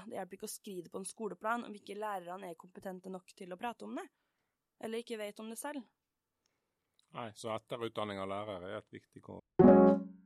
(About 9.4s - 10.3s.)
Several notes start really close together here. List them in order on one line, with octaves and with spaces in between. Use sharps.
F#3 G#3 C#4